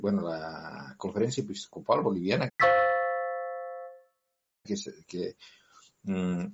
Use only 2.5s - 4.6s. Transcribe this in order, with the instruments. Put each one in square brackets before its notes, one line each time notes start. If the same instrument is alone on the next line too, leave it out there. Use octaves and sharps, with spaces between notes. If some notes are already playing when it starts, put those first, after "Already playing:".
[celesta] C5 F5 C#6 E6 A6 B6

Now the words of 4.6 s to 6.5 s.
que, que Mm,